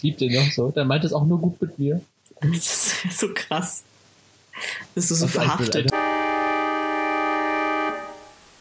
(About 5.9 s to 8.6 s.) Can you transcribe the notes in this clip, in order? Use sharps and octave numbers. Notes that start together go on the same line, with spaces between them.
D#4 G4 G#4 D5 G5